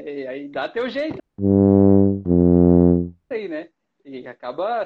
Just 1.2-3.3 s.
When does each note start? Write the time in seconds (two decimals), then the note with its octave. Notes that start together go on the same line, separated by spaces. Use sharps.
1.41 G2
2.27 F2